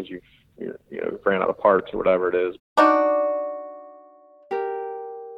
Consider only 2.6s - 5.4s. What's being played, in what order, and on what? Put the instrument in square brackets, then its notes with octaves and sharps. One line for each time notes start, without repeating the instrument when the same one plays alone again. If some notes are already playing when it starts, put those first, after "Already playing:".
[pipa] D4 D#4 F#4 [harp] D5
[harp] G4 A#4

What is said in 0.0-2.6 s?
because you've you you know ran out of parts or whatever it is.